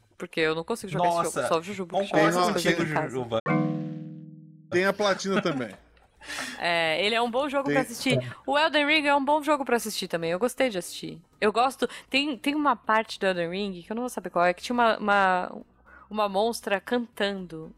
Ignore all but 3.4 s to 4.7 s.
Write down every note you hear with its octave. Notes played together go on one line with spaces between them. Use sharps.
D#3 F3 G3 A#3 D#4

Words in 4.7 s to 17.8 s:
Tem a platina também. É, ele é um bom jogo pra assistir. O Elden Ring é um bom jogo pra assistir também. Eu gostei de assistir. Eu gosto. Tem, tem uma parte do Elden Ring que eu não vou saber qual é, que tinha uma, uma, uma monstra cantando.